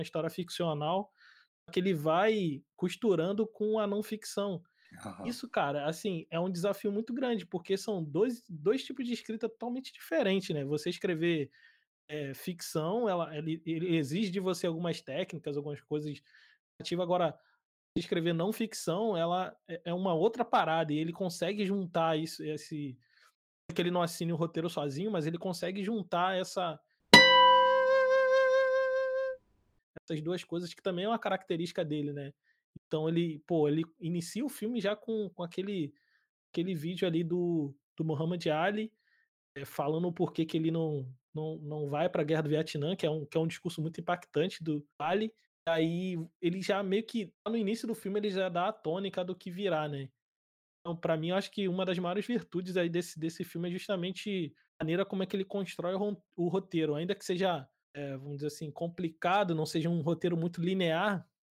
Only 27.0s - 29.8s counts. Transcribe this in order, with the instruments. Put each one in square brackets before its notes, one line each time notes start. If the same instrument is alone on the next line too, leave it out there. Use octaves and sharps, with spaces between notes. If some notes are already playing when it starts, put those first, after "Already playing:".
[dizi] C5 [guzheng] B5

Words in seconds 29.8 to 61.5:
essas duas coisas que também é uma característica dele, né? Então ele, pô, ele inicia o filme já com, com aquele, aquele vídeo ali do, do Muhammad Ali é, falando o porquê que ele não, não, não vai para a guerra do Vietnã, que é, um, que é um discurso muito impactante do Ali. Aí ele já meio que no início do filme ele já dá a tônica do que virá, né? Então, para mim, eu acho que uma das maiores virtudes aí desse, desse filme é justamente a maneira como é que ele constrói o, o roteiro. Ainda que seja, é, vamos dizer assim, complicado, não seja um roteiro muito linear,